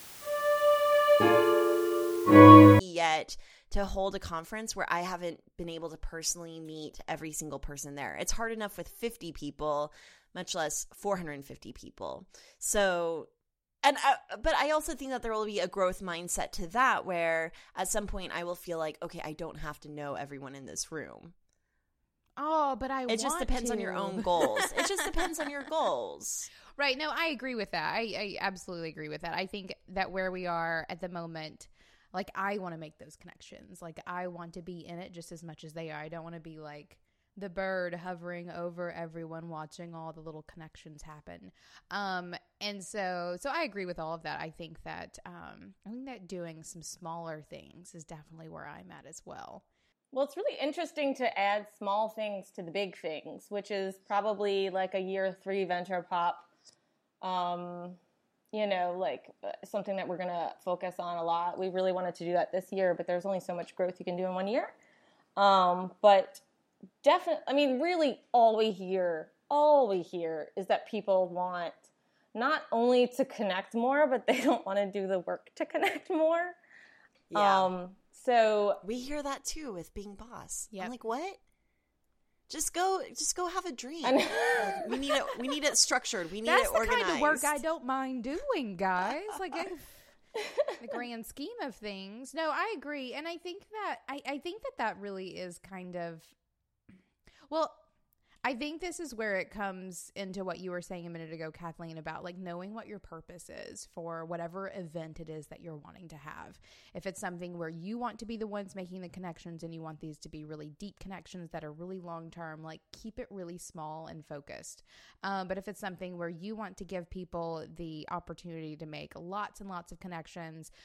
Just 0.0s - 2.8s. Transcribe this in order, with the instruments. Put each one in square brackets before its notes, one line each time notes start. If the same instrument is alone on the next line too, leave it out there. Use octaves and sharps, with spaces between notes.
[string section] D5
[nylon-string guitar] F4 G#4 A4
[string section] G#2 B4 C#5 [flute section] D#4 C#6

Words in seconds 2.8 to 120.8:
yet to hold a conference where I haven't been able to personally meet every single person there. It's hard enough with 50 people, much less 450 people. So, and I, uh, but I also think that there will be a growth mindset to that where at some point I will feel like, okay, I don't have to know everyone in this room. Oh, but I. It just depends to. on your own goals. it just depends on your goals. Right. No, I agree with that. I, I absolutely agree with that. I think that where we are at the moment, like I want to make those connections. Like I want to be in it just as much as they are. I don't want to be like the bird hovering over everyone watching all the little connections happen um and so so i agree with all of that i think that um i think that doing some smaller things is definitely where i'm at as well well, it's really interesting to add small things to the big things, which is probably like a year three VenturePOP. Um, you know, like uh, something that we're going to focus on a lot. We really wanted to do that this year, but there's only so much growth you can do in one year. Um, but definitely, I mean, really, all we hear, all we hear is that people want not only to connect more, but they don't want to do the work to connect more. Yeah. Um, so we hear that too with being boss. Yeah. I'm like, what? Just go, just go have a dream. like, we need it. We need it structured. We need That's it organized. That's the kind of work I don't mind doing, guys. Like the grand scheme of things. No, I agree, and I think that I, I think that that really is kind of well I think this is where it comes into what you were saying a minute ago, Kathleen, about like knowing what your purpose is for whatever event it is that you're wanting to have. If it's something where you want to be the ones making the connections and you want these to be really deep connections that are really long term, like keep it really small and focused. Um, but if it's something where you want to give people the opportunity to make lots and lots of connections,